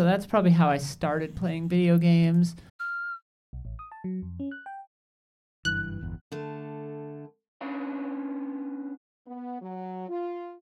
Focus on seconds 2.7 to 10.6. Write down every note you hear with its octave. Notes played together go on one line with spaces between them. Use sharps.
F6
B1
A1
D#6
A5
F#3
F2
C#4
F#6
G5
F#1 G2 E3 F#6
G1 E2
D3 A3
B3 C#4 D4 C#5 F5
B3
F#3
F4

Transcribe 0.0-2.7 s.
that's probably how I started playing video games.